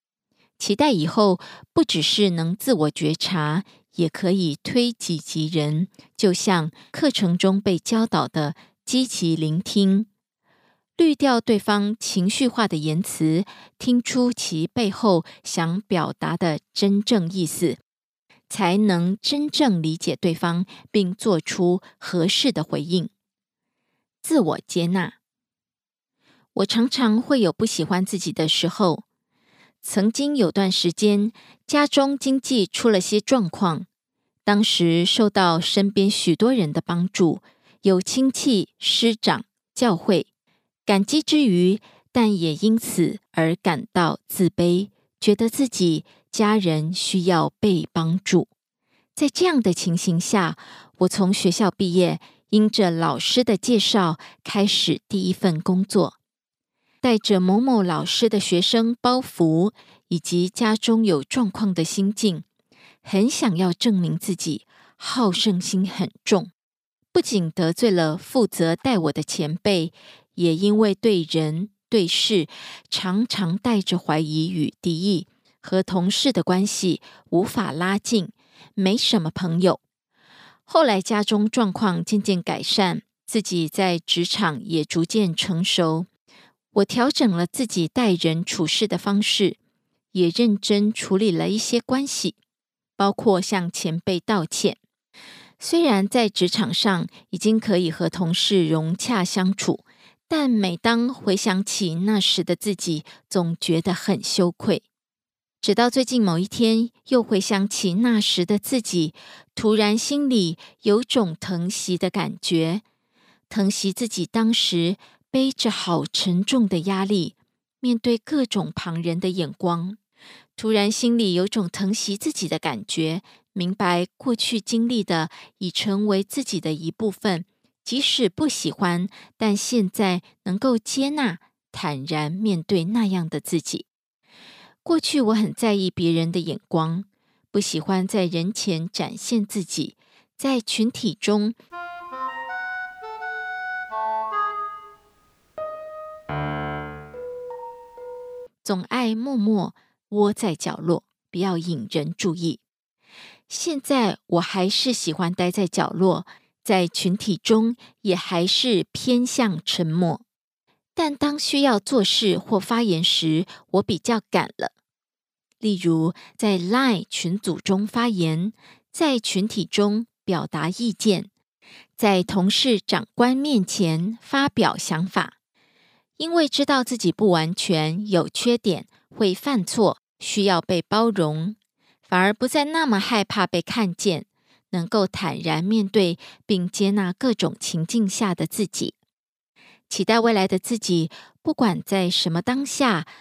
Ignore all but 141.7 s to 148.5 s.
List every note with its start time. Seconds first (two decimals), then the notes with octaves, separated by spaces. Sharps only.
141.72 F4
142.12 C4
142.28 A#5
142.49 F#5
143.02 A4
143.21 F#5
143.91 A3
144.31 G#4
145.58 D#5
146.29 D2
147.14 B4
147.50 A#5
147.97 B4